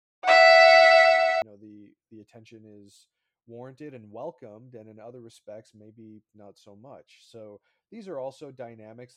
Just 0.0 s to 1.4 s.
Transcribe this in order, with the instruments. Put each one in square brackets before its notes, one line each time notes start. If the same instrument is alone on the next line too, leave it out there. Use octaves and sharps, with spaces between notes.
[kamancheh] E5 F#5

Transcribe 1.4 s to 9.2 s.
know, the the attention is warranted and welcomed, and in other respects, maybe not so much. So these are also dynamics